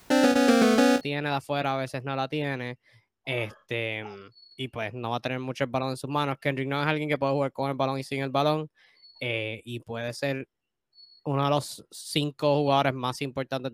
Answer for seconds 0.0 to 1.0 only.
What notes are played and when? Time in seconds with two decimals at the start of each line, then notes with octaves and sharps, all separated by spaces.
0.10 C4 D4
0.23 B3 C#4
0.36 B3 C#4
0.48 A#3 C4
0.61 A3 B3
0.78 B3 C#4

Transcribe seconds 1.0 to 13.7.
tiene de afuera, a veces no la tiene. Este, y pues no va a tener mucho el balón en sus manos. Kendrick no es alguien que puede jugar con el balón y sin el balón. Eh, y puede ser uno de los cinco jugadores más importantes